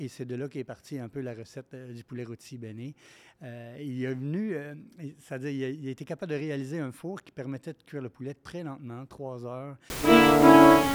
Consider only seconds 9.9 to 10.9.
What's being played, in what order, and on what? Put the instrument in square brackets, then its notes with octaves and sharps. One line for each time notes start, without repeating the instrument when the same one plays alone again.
[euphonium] D3 [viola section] A#3 E4
[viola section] C#4 [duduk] E4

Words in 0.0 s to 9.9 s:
Et c'est de là qu'est partie un peu la recette euh, du poulet rôti béné. Il est venu, c'est-à-dire, il il a été capable de réaliser un four qui permettait de cuire le poulet très lentement, trois heures,